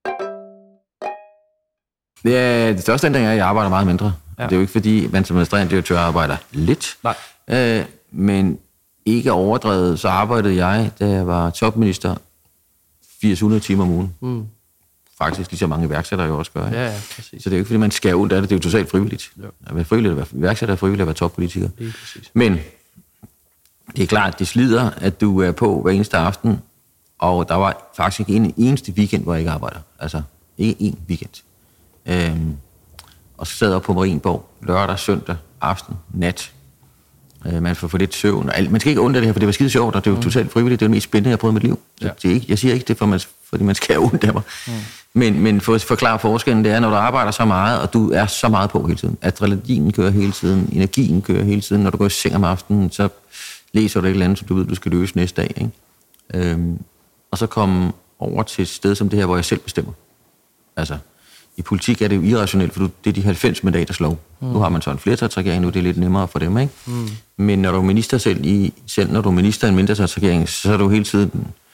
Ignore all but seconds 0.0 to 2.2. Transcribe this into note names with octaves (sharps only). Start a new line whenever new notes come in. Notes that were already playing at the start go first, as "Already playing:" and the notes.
C5 F5 G5
G3 E5
D#5 F5 G#5